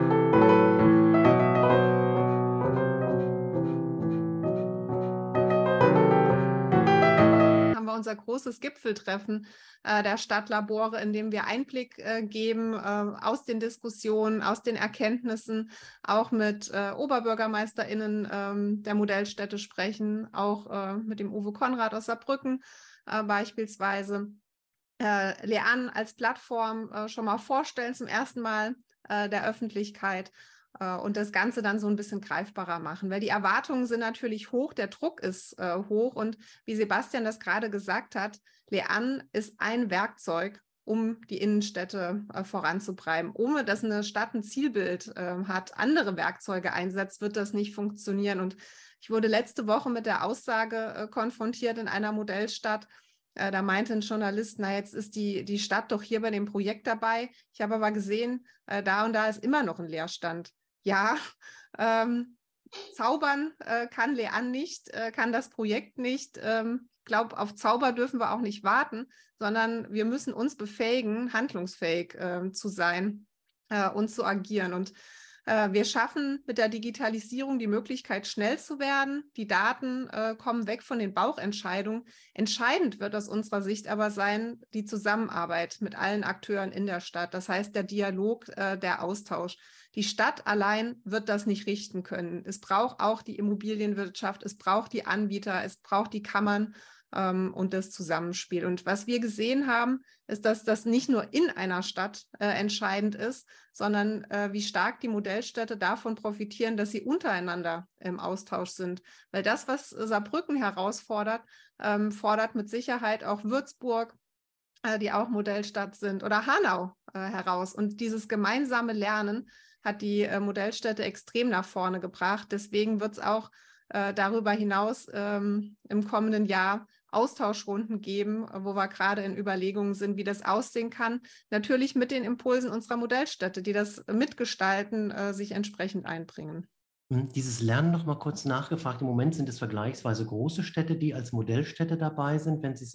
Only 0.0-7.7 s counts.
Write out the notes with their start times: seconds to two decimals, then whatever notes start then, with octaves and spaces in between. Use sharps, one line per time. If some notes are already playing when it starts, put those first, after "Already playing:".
Already playing: C3 E3
0.11 A4
0.33 A2 F#3 B4
0.42 A4
0.49 B4
0.79 A2 E3
1.14 E5
1.25 B2 F#3 D#5
1.39 E5
1.55 D#5
1.63 B4
1.69 B2 F#3 C5
2.15 B2 F#3
2.61 C3 F#3 B4
2.76 C5
3.01 D#5
3.06 B2 F#3 C5
3.53 C3 E3
3.99 A2 E3
4.43 B2 F#3 D#5
4.89 B2 F#3
5.34 B2 F#3 D#5
5.50 D#5
5.66 C5
5.81 C3 D#3 F#3 B4
5.96 A4
6.11 G4
6.26 C3 F#3 G4
6.72 A2 E3 F#4
6.87 G4
7.02 E5
7.18 A2 E3 D#5
7.33 E5
7.40 D#5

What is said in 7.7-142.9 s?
haben wir unser großes Gipfeltreffen äh, der Stadtlabore, in dem wir Einblick äh, geben äh, aus den Diskussionen, aus den Erkenntnissen, auch mit äh, OberbürgermeisterInnen ähm, der Modellstädte sprechen, auch äh, mit dem Uwe Konrad aus Saarbrücken äh, beispielsweise. Äh, Lean als Plattform äh, schon mal vorstellen zum ersten Mal äh, der Öffentlichkeit und das Ganze dann so ein bisschen greifbarer machen, weil die Erwartungen sind natürlich hoch, der Druck ist äh, hoch und wie Sebastian das gerade gesagt hat, Lean ist ein Werkzeug, um die Innenstädte äh, voranzutreiben. Ohne dass eine Stadt ein Zielbild äh, hat, andere Werkzeuge einsetzt, wird das nicht funktionieren. Und ich wurde letzte Woche mit der Aussage äh, konfrontiert in einer Modellstadt, äh, da meinte ein Journalist, na jetzt ist die, die Stadt doch hier bei dem Projekt dabei. Ich habe aber gesehen, äh, da und da ist immer noch ein Leerstand ja, ähm, zaubern äh, kann Leanne nicht, äh, kann das Projekt nicht. Ähm, glaube, auf Zauber dürfen wir auch nicht warten, sondern wir müssen uns befähigen, handlungsfähig äh, zu sein äh, und zu agieren. Und äh, wir schaffen mit der Digitalisierung die Möglichkeit, schnell zu werden. Die Daten äh, kommen weg von den Bauchentscheidungen. Entscheidend wird aus unserer Sicht aber sein, die Zusammenarbeit mit allen Akteuren in der Stadt. Das heißt, der Dialog, äh, der Austausch. Die Stadt allein wird das nicht richten können. Es braucht auch die Immobilienwirtschaft, es braucht die Anbieter, es braucht die Kammern ähm, und das Zusammenspiel. Und was wir gesehen haben, ist, dass das nicht nur in einer Stadt äh, entscheidend ist, sondern äh, wie stark die Modellstädte davon profitieren, dass sie untereinander im Austausch sind. Weil das, was Saarbrücken herausfordert, ähm, fordert mit Sicherheit auch Würzburg, die auch Modellstadt sind, oder Hanau äh, heraus. Und dieses gemeinsame Lernen hat die äh, Modellstätte extrem nach vorne gebracht. Deswegen wird es auch äh, darüber hinaus ähm, im kommenden Jahr Austauschrunden geben, wo wir gerade in Überlegungen sind, wie das aussehen kann. Natürlich mit den Impulsen unserer Modellstätte, die das mitgestalten, äh, sich entsprechend einbringen. Hm, dieses Lernen noch mal kurz nachgefragt. Im Moment sind es vergleichsweise große Städte, die als Modellstädte dabei sind, wenn sie es